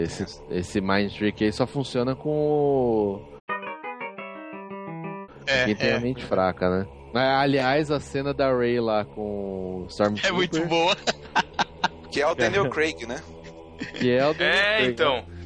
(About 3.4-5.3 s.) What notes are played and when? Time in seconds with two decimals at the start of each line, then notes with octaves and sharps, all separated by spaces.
3.49 G3 B4 D#5
3.62 B4
3.66 D#4 A#4 C#5
3.83 B3 G#4 B4
4.01 G3 A#4 C#5
4.18 G3 C#5 E5
4.35 D#4
4.53 G3
4.71 G3
4.87 E3
5.04 G3